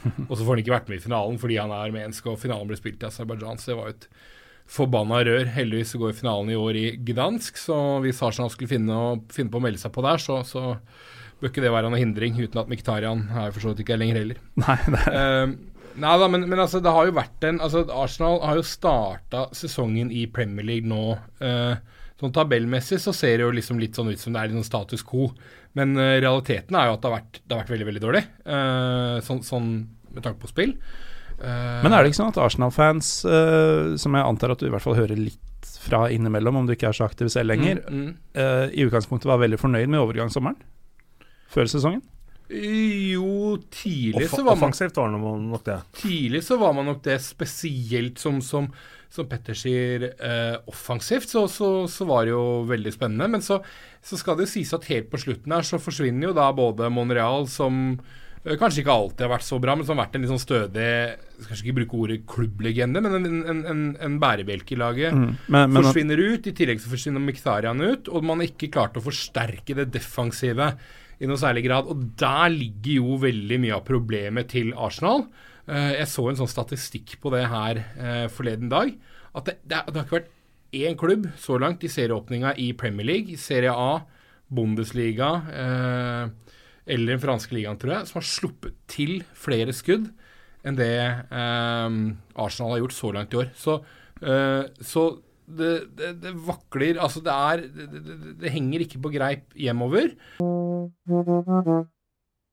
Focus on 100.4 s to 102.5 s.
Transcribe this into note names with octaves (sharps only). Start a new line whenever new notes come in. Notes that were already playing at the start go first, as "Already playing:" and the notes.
Already playing: F3
F3
F3
F#3
E3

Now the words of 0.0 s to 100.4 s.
Og så får han ikke vært med i finalen fordi han er armensk, og finalen ble spilt i Aserbajdsjan. Så det var jo et forbanna rør. Heldigvis går finalen i år i Gdansk, så hvis Arsenal skulle finne, finne, på å melde seg på der, så, så bør ikke det være noen hindring, uten at Miktarian er for så vidt ikke lenger heller. Nei, det er... Uh, nei da, men, men, altså, det har jo vært en altså, Arsenal har jo starta sesongen i Premier League nå. Uh, sånn Tabellmessig så ser det jo liksom litt sånn ut som det er litt sånn status quo. Men uh, realiteten er jo at det har vært, det har vært veldig, veldig dårlig, sånn, sånn med tanke på spill. Uh, Men er det ikke sånn at Arsenal-fans, uh, som jeg antar at du i hvert fall hører litt fra innimellom, om du ikke er så aktiv selv lenger, mm, mm. Uh, i utgangspunktet var veldig fornøyd med overgangssommeren før sesongen? Jo, tidlig Off så var man Offensivt var man nok det. Tidlig så var man nok det, spesielt som, som, som Petter sier, offensivt, så, så, så, var det jo veldig spennende. Men så, så skal det jo sies at helt på slutten her så forsvinner jo da både Monreal som Eh, kanskje ikke alltid har vært så bra, men som har vært en litt sånn stødig Kanskje ikke bruke ordet klubblegende, men en, en, en, en bærebjelke i laget. Mm. Men, men, forsvinner ut. I tillegg så forsvinner Miktarian ut. Og man har ikke klart å forsterke det defensive i noe særlig grad. Og der ligger jo veldig mye av problemet til Arsenal. Uh, jeg så en sånn statistikk på det her uh, forleden dag. At det, det, det, har ikke vært én klubb så langt i serieåpninga i Premier League, Serie A, Bundesliga eh, eller den franske ligaen, tror jeg, som har sluppet til flere skudd enn det eh, Arsenal har gjort så langt i år. Så, eh, så det, det, det, vakler Altså, det er det, det, henger ikke på greip hjemover.